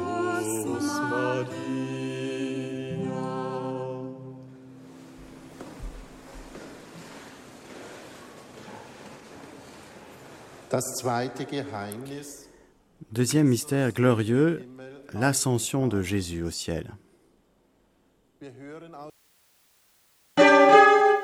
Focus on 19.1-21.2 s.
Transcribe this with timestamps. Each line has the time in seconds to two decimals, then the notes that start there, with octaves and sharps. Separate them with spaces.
20.37 C#4 D4 G4
20.69 G4 G#4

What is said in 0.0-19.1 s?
Deuxième mystère glorieux, l'ascension de Jésus au ciel.